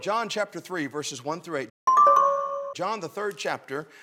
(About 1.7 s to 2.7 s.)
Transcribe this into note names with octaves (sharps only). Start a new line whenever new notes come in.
C6
D6
C#5
C#6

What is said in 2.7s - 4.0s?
John, the third chapter,